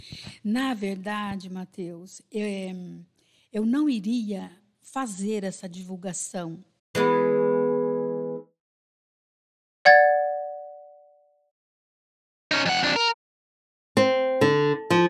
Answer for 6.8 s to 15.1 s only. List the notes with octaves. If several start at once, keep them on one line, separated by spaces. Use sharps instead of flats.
E3 G#3 B3
D5 F#5 G#6 A6
C#4 D#4
F2 F#5
F2 D4
A#4
C4
D3
F3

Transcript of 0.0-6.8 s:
Na verdade, Mateus, eu, eh, eu não iria fazer essa divulgação,